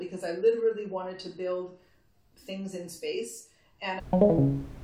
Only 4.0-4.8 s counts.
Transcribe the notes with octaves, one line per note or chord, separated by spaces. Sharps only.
F#3
G#3
E3
C#3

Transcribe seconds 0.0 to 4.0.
because I literally wanted to build things in space, and